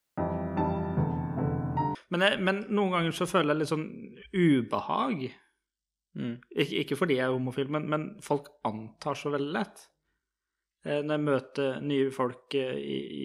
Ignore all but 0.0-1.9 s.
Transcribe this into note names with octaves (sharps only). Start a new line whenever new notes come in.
F2 E3 G3
F2 E3 G3 A5
F1 E2 D3
F1 E2 D3
D3 G3 A#5